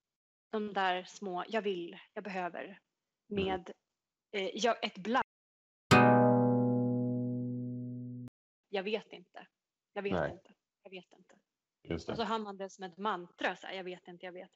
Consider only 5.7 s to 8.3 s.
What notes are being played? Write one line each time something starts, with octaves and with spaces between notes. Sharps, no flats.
B2 G3 G#3 D#4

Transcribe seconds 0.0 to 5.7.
de där små jag vill, jag behöver med mm. eh, ett blankt